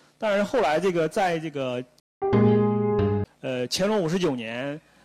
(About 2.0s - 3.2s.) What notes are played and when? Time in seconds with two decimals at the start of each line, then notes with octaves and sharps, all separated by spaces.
2.22 G4
2.33 A#2 G#3 G#4
2.99 G2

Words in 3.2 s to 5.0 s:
呃乾隆五十九年，